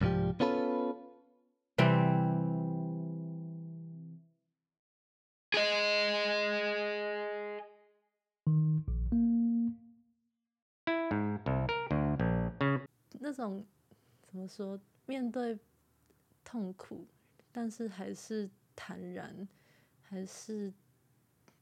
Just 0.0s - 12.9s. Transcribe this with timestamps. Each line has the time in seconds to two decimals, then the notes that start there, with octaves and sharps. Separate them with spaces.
0.01 C2 G#2 F3 G3 G4
0.40 B3 C#4 F4 A4 B4
1.78 C3 E3 G3 C4
5.54 G#4 D#5
8.47 D#3
8.88 A#1
9.12 A#3
10.87 E4
11.11 G#2
11.46 C2
11.69 A#4
11.91 D2
12.20 A#1
12.61 C#3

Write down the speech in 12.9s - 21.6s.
那种怎么说？面对痛苦，但是还是坦然，还是